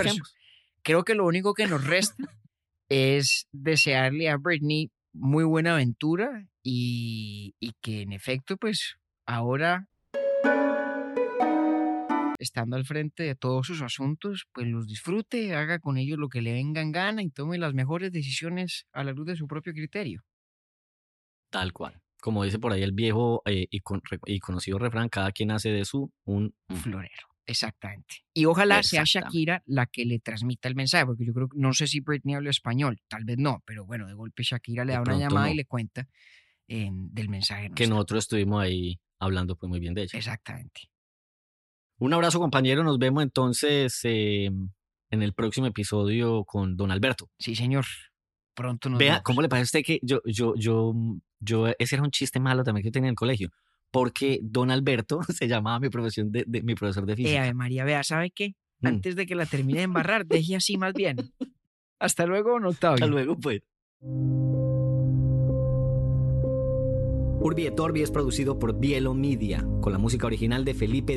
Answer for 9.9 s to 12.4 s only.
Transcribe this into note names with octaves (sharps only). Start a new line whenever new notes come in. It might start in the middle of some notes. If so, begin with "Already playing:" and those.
C#5
C#4 B4 D5
B4
D#4 D5 F#5
D4 E4